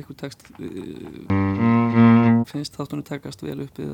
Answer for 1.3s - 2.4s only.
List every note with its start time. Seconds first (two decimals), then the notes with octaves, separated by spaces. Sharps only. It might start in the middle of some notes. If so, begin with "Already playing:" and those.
Already playing: G2
1.59 A#2
1.94 A#2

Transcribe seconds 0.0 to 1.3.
ykkur tekst uh,